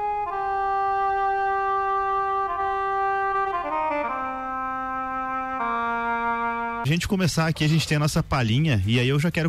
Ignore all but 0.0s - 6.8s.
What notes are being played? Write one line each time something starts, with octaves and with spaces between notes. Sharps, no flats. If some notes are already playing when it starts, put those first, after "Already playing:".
Already playing: G#4
F4
G4
F4
G4
G4
G4
F4
D4
D#4
D4
A#3
C4
A#3